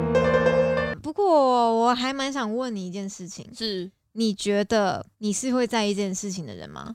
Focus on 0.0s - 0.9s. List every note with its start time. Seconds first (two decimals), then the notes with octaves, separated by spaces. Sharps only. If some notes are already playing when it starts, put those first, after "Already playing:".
Already playing: E2 E3 A#3
0.15 C5
0.24 D5
0.34 C5
0.46 C5
0.77 D5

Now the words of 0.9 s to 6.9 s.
不过我还蛮想问你一件事情，是你觉得你是会在意这件事情的人吗？